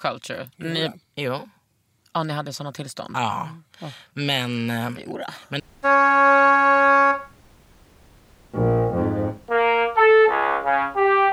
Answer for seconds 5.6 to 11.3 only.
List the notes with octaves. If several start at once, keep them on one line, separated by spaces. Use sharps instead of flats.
C#4 C#5
A#1
F2 G#2
A#3
A4
C#2
C#3
G4